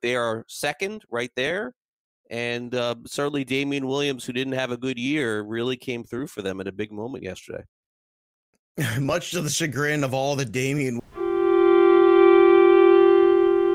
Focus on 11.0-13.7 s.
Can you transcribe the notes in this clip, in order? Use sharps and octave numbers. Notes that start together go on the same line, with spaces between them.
F4 G4